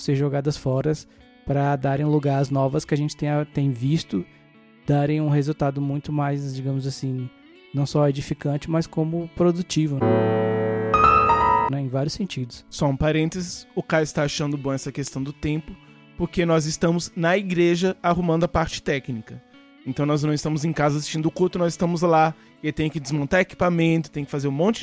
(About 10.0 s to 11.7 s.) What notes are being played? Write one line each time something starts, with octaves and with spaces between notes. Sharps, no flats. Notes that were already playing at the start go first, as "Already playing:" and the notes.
Already playing: A2 F#3 B3
D#6
E6
A#5
B5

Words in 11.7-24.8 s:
né, em vários sentidos. Só um parênteses, o Caio está achando bom essa questão do tempo, porque nós estamos na igreja arrumando a parte técnica. Então nós não estamos em casa assistindo o culto, nós estamos lá e tem que desmontar equipamento, tem que fazer um monte